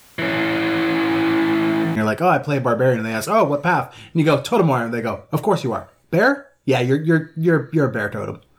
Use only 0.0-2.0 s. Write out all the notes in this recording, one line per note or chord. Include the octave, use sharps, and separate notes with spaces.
E3 C#4